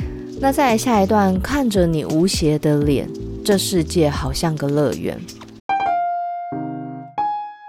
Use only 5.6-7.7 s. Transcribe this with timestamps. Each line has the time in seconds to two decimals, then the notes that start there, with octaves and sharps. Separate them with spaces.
5.69 G5
5.80 G5
5.86 F5
6.52 C3 D#3
7.18 G#5